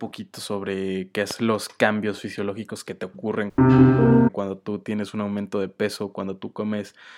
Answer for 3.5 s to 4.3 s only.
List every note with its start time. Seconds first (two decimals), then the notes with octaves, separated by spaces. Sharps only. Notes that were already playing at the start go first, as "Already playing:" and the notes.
3.58 C3
3.78 C3
3.98 A#3